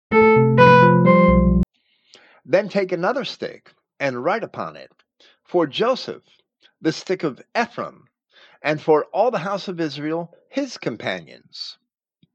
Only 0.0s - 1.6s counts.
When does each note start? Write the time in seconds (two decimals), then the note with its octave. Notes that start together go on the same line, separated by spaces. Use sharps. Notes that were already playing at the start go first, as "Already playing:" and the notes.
0.12 A3 A4
0.36 C3
0.58 F3 B4
0.82 F3
1.05 G3 C5
1.28 B1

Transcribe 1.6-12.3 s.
Then take another stick, and write upon it, for Joseph, the stick of Ephraim, and for all the house of Israel, his companions.